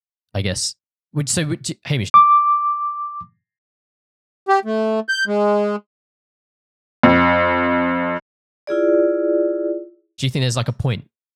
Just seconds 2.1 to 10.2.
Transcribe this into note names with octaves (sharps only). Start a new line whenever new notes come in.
D6
G4
A3
G6
G#3
F2
E4 F4 G#4 D5